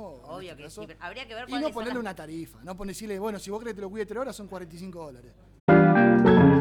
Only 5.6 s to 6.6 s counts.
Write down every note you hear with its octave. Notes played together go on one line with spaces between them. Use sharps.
E3 G3 B3 D4 F4 F5
C2 A#3 G5
F#3 A4 G#6
F2 C#3